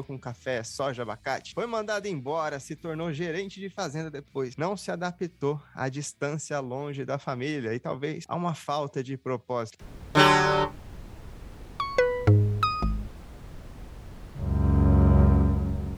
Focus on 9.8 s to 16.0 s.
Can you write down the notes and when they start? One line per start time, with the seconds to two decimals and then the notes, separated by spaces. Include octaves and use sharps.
10.15 D3 F#3 G4
11.80 C#6
11.98 B4
12.27 G#2
12.63 D#6
12.82 G#1
14.37 C#2 F#2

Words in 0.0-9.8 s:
com café, soja, abacate, foi mandado embora, se tornou gerente de fazenda depois, não se adaptou à distância longe da família e talvez a uma falta de propósito.